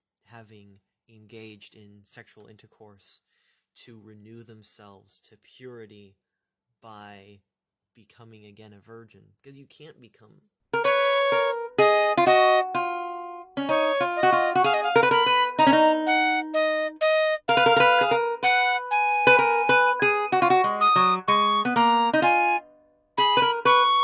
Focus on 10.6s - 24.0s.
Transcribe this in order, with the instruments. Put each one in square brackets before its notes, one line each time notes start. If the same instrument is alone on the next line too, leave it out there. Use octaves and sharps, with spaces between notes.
[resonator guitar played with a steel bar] A#4
[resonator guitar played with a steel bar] B4 [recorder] C#5
[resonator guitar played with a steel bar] A#4
[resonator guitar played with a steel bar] G#4 [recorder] D#5
[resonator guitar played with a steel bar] F4
[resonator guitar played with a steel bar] F#4 [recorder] D#5
[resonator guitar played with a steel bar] F4
C#4
[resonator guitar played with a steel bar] D#4 [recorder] C#5
[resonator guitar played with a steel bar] F4
[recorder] D#5
[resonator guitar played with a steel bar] F#4
F4
F#4
[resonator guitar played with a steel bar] G#4 [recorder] F5
[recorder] D#5
F5
[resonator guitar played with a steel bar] A#4
B4
[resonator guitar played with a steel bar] A#4 [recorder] B5
[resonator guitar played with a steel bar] B4
[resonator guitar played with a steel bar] D#4 [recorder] A#5
[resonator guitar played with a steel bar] C#4
D#4
[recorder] F#5
D#5
D#5
[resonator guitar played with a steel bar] A#4 [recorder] F5
[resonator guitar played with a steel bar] B4
A#4
A#4
B4
G#4
A#4
[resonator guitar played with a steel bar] B4 [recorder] F#5
[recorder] G#5
[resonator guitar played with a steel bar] B4
A#4
B4
G#4
F#4
F4
F#4
G#3
[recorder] D#6
[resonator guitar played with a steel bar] F#3
[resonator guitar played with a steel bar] G#3 [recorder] C#6
[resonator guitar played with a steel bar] B3
[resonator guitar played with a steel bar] A#3 [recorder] A#5
[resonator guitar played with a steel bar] D#4
[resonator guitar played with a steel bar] F4 [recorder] G#5
[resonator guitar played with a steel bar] G#4 [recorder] B5
[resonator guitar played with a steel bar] B4
A#4
[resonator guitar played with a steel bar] B4 [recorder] C#6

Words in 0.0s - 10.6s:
having engaged in sexual intercourse to renew themselves to purity by becoming again a virgin because you can't become